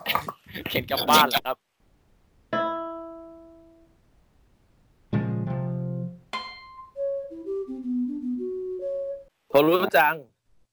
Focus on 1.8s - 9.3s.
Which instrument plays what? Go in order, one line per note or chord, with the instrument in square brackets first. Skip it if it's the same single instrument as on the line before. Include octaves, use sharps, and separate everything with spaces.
[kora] E4
[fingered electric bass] A#2 C#3 F3 G#3
C3 F3
[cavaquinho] C6
[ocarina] C#5
E4
G4
C4
B3
D4
B3
F#4
C#5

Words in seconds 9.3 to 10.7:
ผมรู้จัง